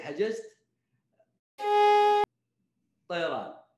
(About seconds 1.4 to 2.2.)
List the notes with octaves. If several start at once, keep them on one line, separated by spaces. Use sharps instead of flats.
G#4